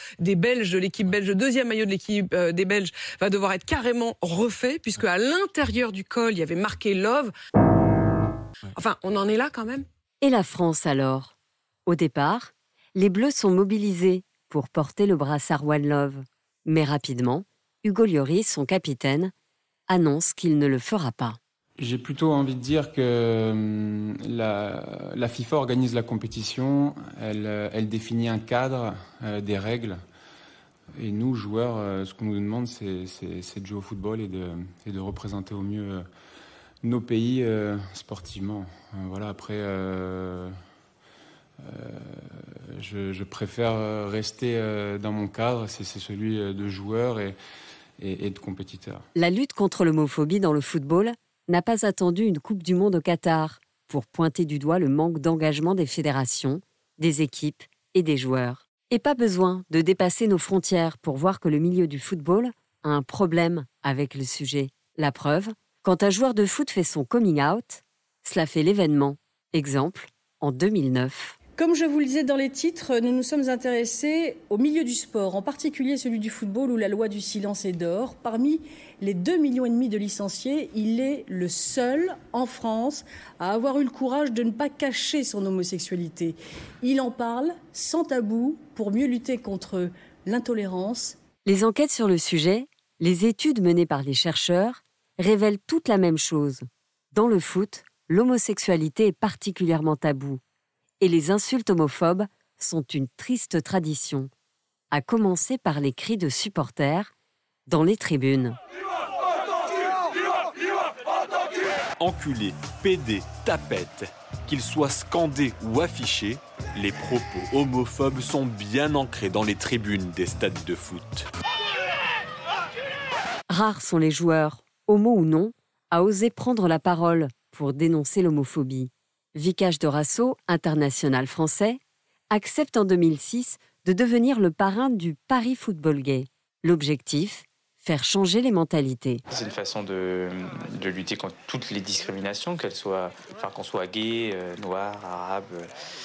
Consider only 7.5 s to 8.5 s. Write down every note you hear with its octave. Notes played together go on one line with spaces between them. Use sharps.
A1 G#2 C3 D#3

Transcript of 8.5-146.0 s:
Enfin, on en est là quand même. Et la France alors? Au départ, les Bleus sont mobilisés pour porter le brassard One Love, mais rapidement, Hugo Lloris, son capitaine, annonce qu'il ne le fera pas. J'ai plutôt envie de dire que hum, la, FIFA organise la compétition, elle, euh, définit un cadre, euh, des règles. Et nous, joueurs, euh, ce qu'on nous demande, c'est de jouer au football et de, représenter au mieux nos pays sportivement. voilà, après, je, préfère rester dans mon cadre, c'est celui de joueur et de compétiteur. La lutte contre l'homophobie dans le football n'a pas attendu une Coupe du Monde au Qatar pour pointer du doigt le manque d'engagement des fédérations, des équipes et des joueurs. Et pas besoin de dépasser nos frontières pour voir que le milieu du football a un problème avec le sujet. La preuve, quand un joueur de foot fait son coming out, cela fait l'événement. Exemple, en 2009. Comme je vous le disais dans les titres, nous nous sommes intéressés au milieu du sport, en particulier celui du football où la loi du silence est d'or. Parmi les 2,5 millions et demi de licenciés, il est le seul en France à avoir eu le courage de ne pas cacher son homosexualité. Il en parle sans tabou pour mieux lutter contre l'intolérance. Les enquêtes sur le sujet, les études menées par les chercheurs révèlent toute la même chose. Dans le foot, l'homosexualité est particulièrement taboue et les insultes homophobes sont une triste tradition, à commencer par les cris de supporters dans les tribunes. Enculé, pédé, tapette, qu'ils soient scandés ou affichés, les propos homophobes sont bien ancrés dans les tribunes des stades de foot. Rares sont les joueurs, homo ou non, à oser prendre la parole pour dénoncer l'homophobie. Vicage Dorasso, international français, accepte en 2006 de devenir le parrain du Paris Football Gay. L'objectif Faire changer les mentalités. C'est une façon de, lutter contre toutes les discriminations, qu'elles soient, enfin, qu'on soit gay, euh, noir, arabe,